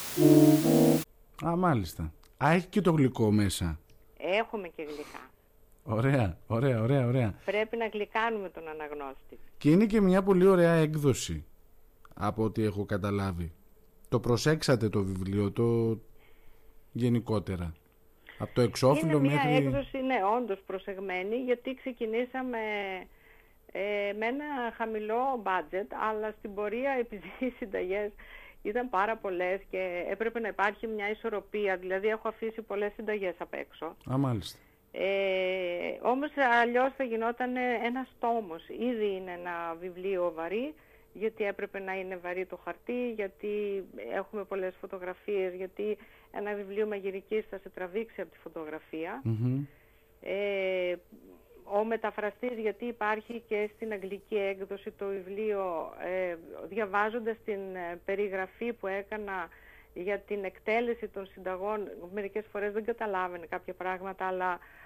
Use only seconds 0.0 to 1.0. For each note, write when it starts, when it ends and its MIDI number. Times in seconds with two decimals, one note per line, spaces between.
0.17 0.55 50
0.17 0.55 63
0.17 0.55 65
0.61 0.94 51
0.61 0.94 58
0.61 0.94 59
0.61 0.94 61
0.61 0.94 63
0.61 0.94 64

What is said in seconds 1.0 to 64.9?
Α, μάλιστα. Α, έχει και το γλυκό μέσα. Έχουμε και γλυκά. Ωραία, ωραία, ωραία, ωραία. Πρέπει να γλυκάνουμε τον αναγνώστη. Και είναι και μια πολύ ωραία έκδοση από ό,τι έχω καταλάβει. Το προσέξατε το βιβλίο, το γενικότερα. Από το εξώφυλλο είναι μέχρι... Είναι μια έκδοση, ναι, όντως προσεγμένη, γιατί ξεκινήσαμε ε, με ένα χαμηλό budget, αλλά στην πορεία επειδή οι συνταγές ήταν πάρα πολλές και έπρεπε να υπάρχει μια ισορροπία, δηλαδή έχω αφήσει πολλές συνταγές απ' έξω. Α, μάλιστα. Ε, όμως αλλιώς θα γινόταν ένας τόμος. Ήδη είναι ένα βιβλίο βαρύ, γιατί έπρεπε να είναι βαρύ το χαρτί, γιατί έχουμε πολλές φωτογραφίες, γιατί ένα βιβλίο μαγειρικής θα σε τραβήξει από τη φωτογραφία. Ε, ο μεταφραστής γιατί υπάρχει και στην αγγλική έκδοση το βιβλίο ε, διαβάζοντας την ε, περιγραφή που έκανα για την εκτέλεση των συνταγών μερικές φορές δεν καταλάβαινε κάποια πράγματα αλλά